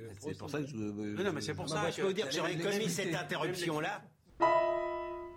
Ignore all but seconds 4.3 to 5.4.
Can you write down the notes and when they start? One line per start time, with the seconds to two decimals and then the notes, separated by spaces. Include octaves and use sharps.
4.40 F4 D#5 E5 B5